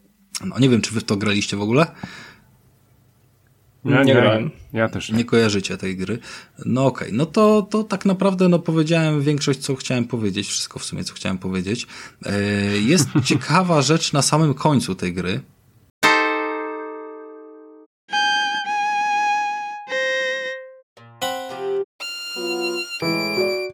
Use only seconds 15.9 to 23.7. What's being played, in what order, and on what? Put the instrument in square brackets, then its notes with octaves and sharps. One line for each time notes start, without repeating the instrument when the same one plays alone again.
[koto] D#4 G4 A4 C5
[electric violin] G#5 G6
G#5
C5 A#6
[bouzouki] A#2
[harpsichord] C4 F#5 B5
[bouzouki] C3 F3 G4
[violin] F6
[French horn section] F#3 B3 F4
[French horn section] A2 G#3 [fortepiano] E3 [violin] D7
[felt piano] F#4 D5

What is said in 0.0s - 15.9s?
No nie wiem, czy wy w to graliście w ogóle? Ja nie, grałem. Ja też nie. nie kojarzycie tej gry. No okej, okay. no to, to tak naprawdę no powiedziałem większość, co chciałem powiedzieć, wszystko w sumie, co chciałem powiedzieć. E, jest ciekawa rzecz na samym końcu tej gry.